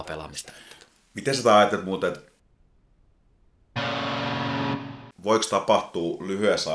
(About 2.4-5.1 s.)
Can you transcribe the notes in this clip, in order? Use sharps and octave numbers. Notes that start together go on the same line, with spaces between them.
A#2 C#3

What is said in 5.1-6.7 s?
voiko tapahtua lyhyessä